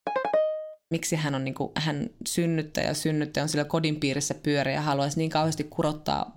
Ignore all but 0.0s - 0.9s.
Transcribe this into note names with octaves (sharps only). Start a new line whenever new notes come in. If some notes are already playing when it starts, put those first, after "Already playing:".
G#5
C5
G#5
D#5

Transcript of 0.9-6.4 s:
miksi hän on niin kuin, hän synnyttäjä ja synnyttäjä on sillä kodin piirissä pyöriä ja haluaisi niin kauheasti kurottaa